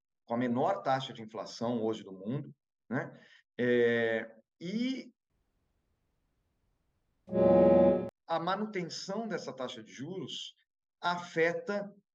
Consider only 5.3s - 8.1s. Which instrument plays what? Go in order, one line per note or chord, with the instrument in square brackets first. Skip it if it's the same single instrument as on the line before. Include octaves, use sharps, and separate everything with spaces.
[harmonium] E2 A#2 F#3 G#3